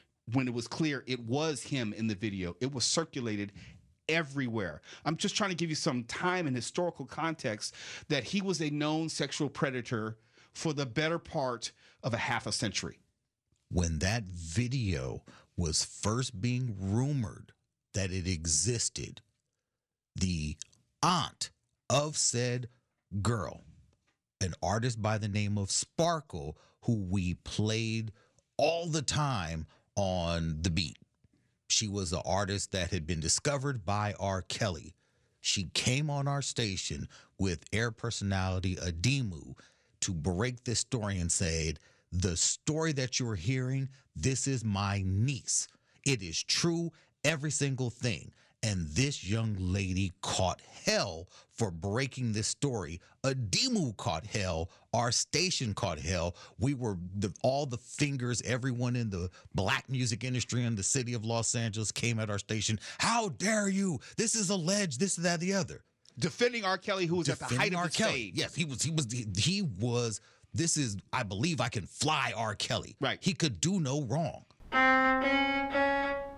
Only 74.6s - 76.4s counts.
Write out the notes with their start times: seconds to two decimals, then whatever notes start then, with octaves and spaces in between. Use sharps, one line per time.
74.73 C4
75.22 C#4
75.71 C#4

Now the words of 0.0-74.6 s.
When it was clear it was him in the video, it was circulated everywhere. I'm just trying to give you some time and historical context that he was a known sexual predator for the better part of a half a century. When that video was first being rumored that it existed, the aunt of said girl, an artist by the name of Sparkle, who we played all the time on the beat. She was an artist that had been discovered by R. Kelly. She came on our station with air personality Adimu to break this story and said, The story that you're hearing, this is my niece. It is true, every single thing. And this young lady caught hell for breaking this story. Adimu caught hell. Our station caught hell. We were the, all the fingers, everyone in the black music industry in the city of Los Angeles came at our station. How dare you? This is alleged. This, is that, the other. Defending R. Kelly, who was Defending at the height R. of the Kelly. Yes, he was. He was. He, he was. This is. I believe I can fly R. Kelly. Right. He could do no wrong.